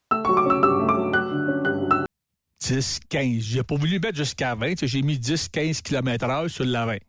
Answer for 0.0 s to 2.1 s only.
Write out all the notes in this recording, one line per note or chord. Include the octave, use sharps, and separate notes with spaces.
A3 E6
F#3 C#6
D6
C#4 E6
G2 E6
A3
D6
F#3
F#3 F#6
D3
C#4
G2 F#6
F#3
E6